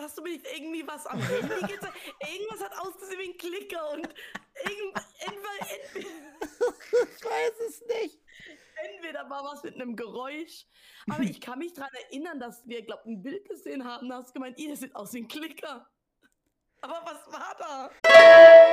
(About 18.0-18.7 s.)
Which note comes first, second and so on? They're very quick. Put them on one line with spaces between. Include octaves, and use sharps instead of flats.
E5 C#5 E4 A#4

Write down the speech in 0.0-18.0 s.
Hast du mir nicht irgendwie was am Handy gezeigt? irgendwas hat ausgesehen wie ein Klicker und irgend, entweder, Ich weiß es nicht. Entweder war was mit einem Geräusch. Aber ich kann mich daran erinnern, dass wir, glaube ein Bild gesehen haben. Da hast du gemeint, ihr sieht aus wie ein Klicker. Aber was war